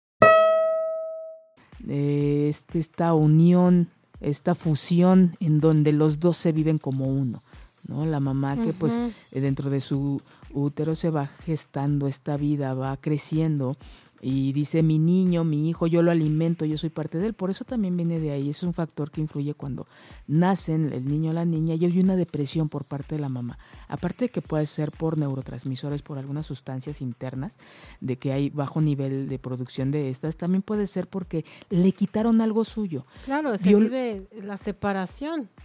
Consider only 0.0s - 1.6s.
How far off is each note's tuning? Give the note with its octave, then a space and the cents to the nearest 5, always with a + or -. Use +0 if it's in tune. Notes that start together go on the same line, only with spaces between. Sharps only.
E5 -40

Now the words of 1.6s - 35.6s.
Este, esta unión, esta fusión en donde los dos se viven como uno. ¿No? La mamá que pues dentro de su útero se va gestando esta vida, va creciendo y dice mi niño, mi hijo, yo lo alimento, yo soy parte de él. Por eso también viene de ahí. Es un factor que influye cuando nacen el niño o la niña y hay una depresión por parte de la mamá. Aparte de que puede ser por neurotransmisores, por algunas sustancias internas, de que hay bajo nivel de producción de estas, también puede ser porque le quitaron algo suyo. Claro, se vive la separación.